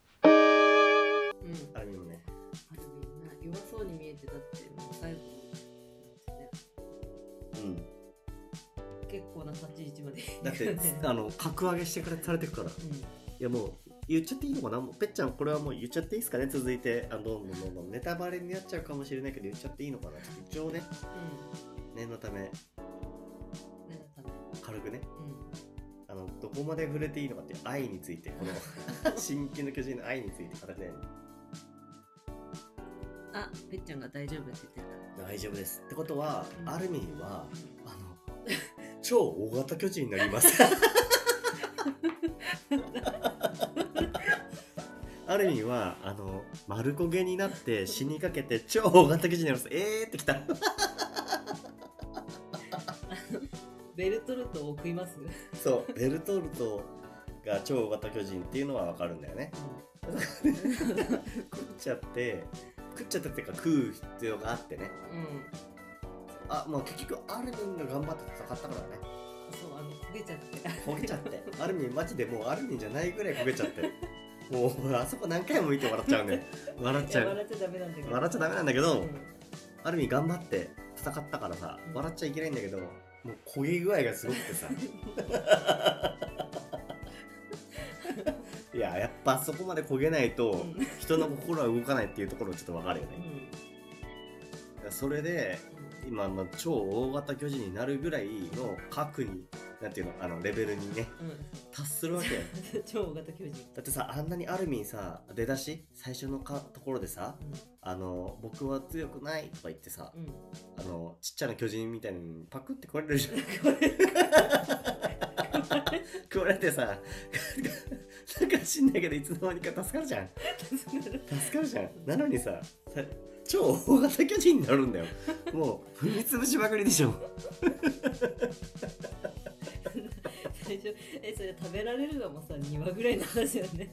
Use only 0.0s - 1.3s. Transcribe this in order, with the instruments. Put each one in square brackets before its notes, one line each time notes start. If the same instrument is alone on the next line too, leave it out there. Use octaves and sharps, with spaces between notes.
[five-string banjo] D#4 [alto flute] G#4 [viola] D5 G#5